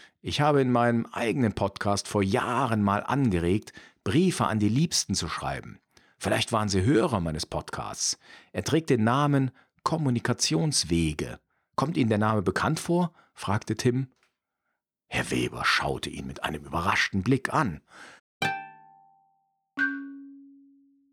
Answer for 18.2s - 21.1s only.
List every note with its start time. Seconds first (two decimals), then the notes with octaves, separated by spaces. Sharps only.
18.42 G5 A5
19.77 C#4 F#6 G6